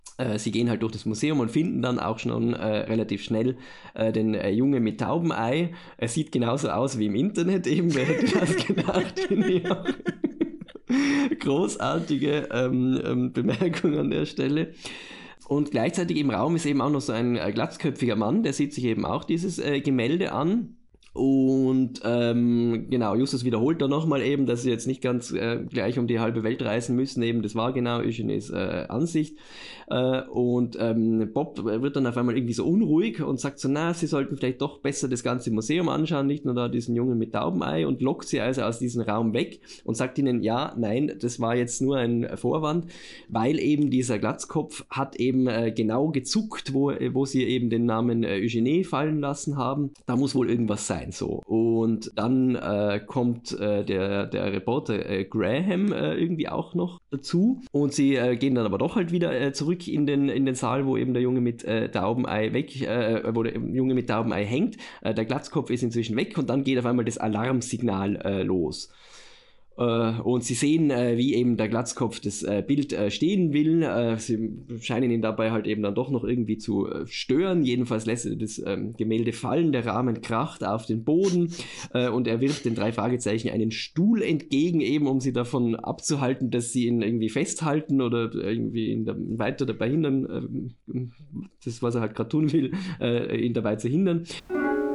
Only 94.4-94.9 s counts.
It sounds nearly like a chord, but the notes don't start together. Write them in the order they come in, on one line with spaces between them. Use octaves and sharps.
F#4 D4 C#4 G#4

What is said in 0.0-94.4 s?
sie gehen halt durch das Museum und finden dann auch schon äh, relativ schnell äh, den äh, Junge mit Taubenei. Er sieht genauso aus wie im Internet eben, wer hätte das gedacht? Großartige ähm, ähm, Bemerkung an der Stelle. Und gleichzeitig im Raum ist eben auch noch so ein äh, glatzköpfiger Mann, der sieht sich eben auch dieses äh, Gemälde an und ähm, genau, Justus wiederholt da nochmal eben, dass sie jetzt nicht ganz äh, gleich um die halbe Welt reisen müssen. Eben, das war genau Eugenies äh, Ansicht. Äh, und ähm, Bob wird dann auf einmal irgendwie so unruhig und sagt so, na, sie sollten vielleicht doch besser das ganze Museum anschauen, nicht nur da diesen Jungen mit Taubenei und lockt sie also aus diesem Raum weg und sagt ihnen, ja, nein, das war jetzt nur ein Vorwand, weil eben dieser Glatzkopf hat eben äh, genau gezuckt, wo, wo sie eben den Namen äh, Eugenie fallen lassen haben. Da muss wohl irgendwas sein sein so. Und dann äh, kommt äh, der, der Reporter äh, Graham äh, irgendwie auch noch dazu und sie äh, gehen dann aber doch halt wieder äh, zurück in den, in den Saal, wo eben der Junge mit äh, Taubenei weg, äh, wo der Junge mit Taubenei hängt. Äh, der Glatzkopf ist inzwischen weg und dann geht auf einmal das Alarmsignal äh, los. Äh, und sie sehen, äh, wie eben der Glatzkopf das äh, Bild stehen will. sie scheinen ihn dabei halt eben dann doch noch irgendwie zu stören. Jedenfalls lässt er das ähm, Gemälde fallen, der Rahmen kracht auf den Boden und er wirft den drei Fragezeichen einen Stuhl entgegen, eben um sie davon abzuhalten, dass sie ihn irgendwie festhalten oder irgendwie ihn weiter dabei hindern, das was er halt gerade tun will, ihn dabei zu hindern.